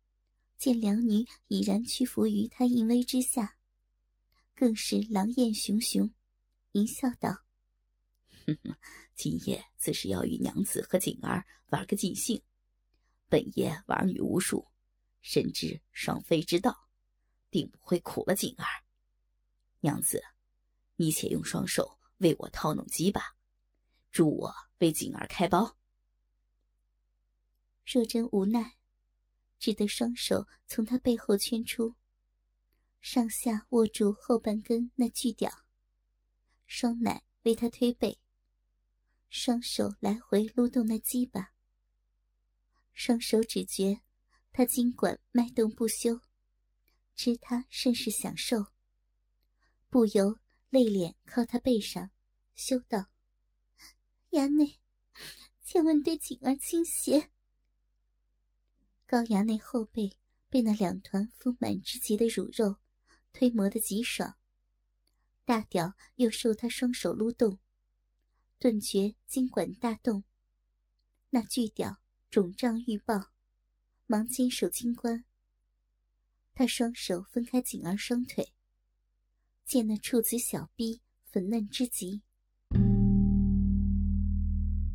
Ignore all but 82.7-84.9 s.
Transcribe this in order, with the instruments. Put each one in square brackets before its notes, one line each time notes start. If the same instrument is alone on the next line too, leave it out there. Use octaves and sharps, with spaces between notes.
[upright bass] D#1 G3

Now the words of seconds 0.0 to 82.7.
见两女已然屈服于他淫威之下，更是狼焰熊熊，淫笑道：“哼哼，今夜自是要与娘子和锦儿玩个尽兴。本爷玩女无数，深知双飞之道，定不会苦了锦儿。娘子，你且用双手为我套弄鸡吧。”助我为锦儿开包。若真无奈，只得双手从他背后圈出，上下握住后半根那巨屌，双奶为他推背，双手来回撸动那鸡巴。双手只觉他尽管脉动不休，知他甚是享受，不由泪脸靠他背上，羞道。衙内，千万对锦儿倾斜。高衙内后背被那两团丰满之极的乳肉推磨得极爽，大屌又受他双手撸动，顿觉筋管大动。那巨屌肿胀欲爆，忙坚守金关。他双手分开锦儿双腿，见那处子小臂粉嫩之极。